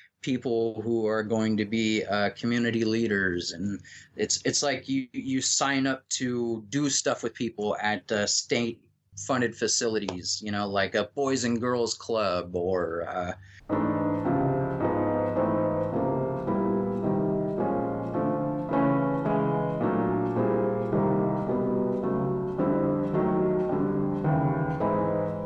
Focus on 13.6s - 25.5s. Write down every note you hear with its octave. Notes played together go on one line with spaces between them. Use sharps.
G#2 E3 A3 D4
C#2 C3 F3
G#2 F3 G#3 B3
G#2 E3 A3 C4
C#2 C3 F3 A#3
A#2 G3 B3 E4
C3 D#3 G3
A#2 F3 G#3 C#4
D3 F3 A3
C#3 E3 A3 C#4
C#3 E3 G#3
A#2 F#3 A3 D4
A#2 G3 C4 E4 G#4
C2 C3 D#3 G3 A#3
C2 B2 G3 B3
C#2 C#3 F#3 A3
F2 D3 G3 C4 E4
D#2 D#3 F#3 A3
F2 D3 G3
D#2 C#3 E3
G#2 E3 G#3 C4 E4